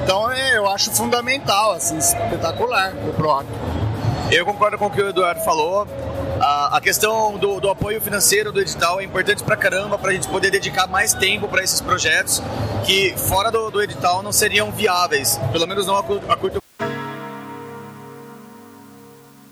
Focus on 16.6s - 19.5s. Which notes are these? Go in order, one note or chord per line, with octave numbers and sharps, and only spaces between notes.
G#2 C#3 A#3 E5 A#5 G#6